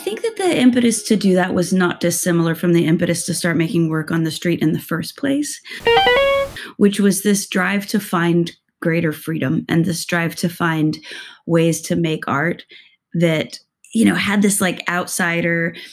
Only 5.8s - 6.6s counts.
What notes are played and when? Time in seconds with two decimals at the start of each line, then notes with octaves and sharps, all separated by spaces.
5.87 A#4
5.97 G5
6.06 B4
6.16 C#5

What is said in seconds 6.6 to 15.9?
which was this drive to find greater freedom and this drive to find ways to make art that you know, had this like outsider